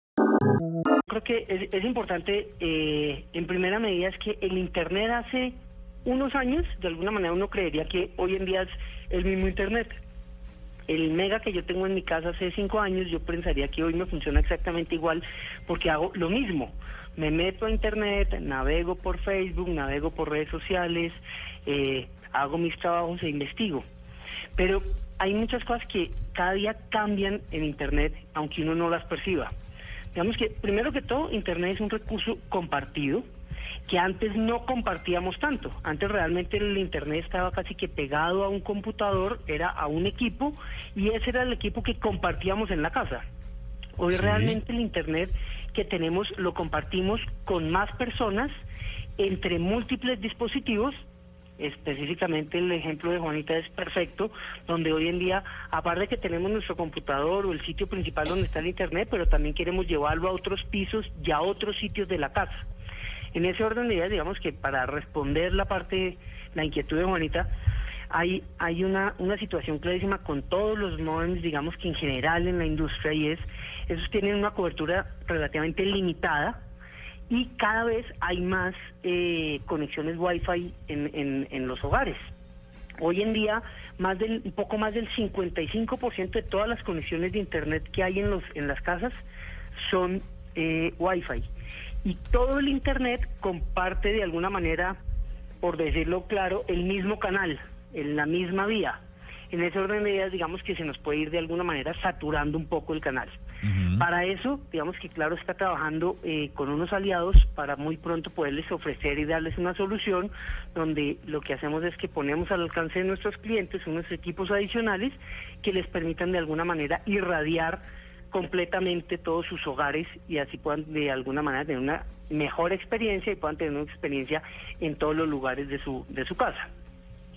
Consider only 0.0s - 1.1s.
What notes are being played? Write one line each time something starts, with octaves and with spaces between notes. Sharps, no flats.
A3 C4 D4 D#4 F#4 G4
A2 C#3 G#3 B3 G4 G#4
E3
C4 C#4 D#4 A4 D#5 F5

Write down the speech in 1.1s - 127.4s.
creo que es, es importante eh, en primera medida es que el internet hace unos años, de alguna manera uno creería que hoy en día es el mismo internet. El mega que yo tengo en mi casa hace cinco años, yo pensaría que hoy me funciona exactamente igual porque hago lo mismo. Me meto a internet, navego por Facebook, navego por redes sociales, eh, hago mis trabajos e investigo. Pero hay muchas cosas que cada día cambian en internet, aunque uno no las perciba. Digamos que, primero que todo, internet es un recurso compartido que antes no compartíamos tanto. Antes realmente el internet estaba casi que pegado a un computador, era a un equipo y ese era el equipo que compartíamos en la casa. Hoy realmente el internet que tenemos lo compartimos con más personas entre múltiples dispositivos específicamente el ejemplo de Juanita es perfecto, donde hoy en día, aparte de que tenemos nuestro computador o el sitio principal donde está el Internet, pero también queremos llevarlo a otros pisos y a otros sitios de la casa. En ese orden de ideas, digamos que para responder la parte, la inquietud de Juanita, hay, hay una, una situación clarísima con todos los modems, digamos que en general en la industria, y es, esos tienen una cobertura relativamente limitada, y cada vez hay más eh, conexiones Wi-Fi en, en, en los hogares. Hoy en día, más del, un poco más del 55% de todas las conexiones de Internet que hay en, los, en las casas son eh, Wi-Fi. Y todo el Internet comparte de alguna manera, por decirlo claro, el mismo canal, en la misma vía. En ese orden de ideas, digamos que se nos puede ir de alguna manera saturando un poco el canal. Para eso, digamos que Claro está trabajando eh, con unos aliados para muy pronto poderles ofrecer y darles una solución donde lo que hacemos es que ponemos al alcance de nuestros clientes unos equipos adicionales que les permitan de alguna manera irradiar completamente todos sus hogares y así puedan de alguna manera tener una mejor experiencia y puedan tener una experiencia en todos los lugares de su, de su casa.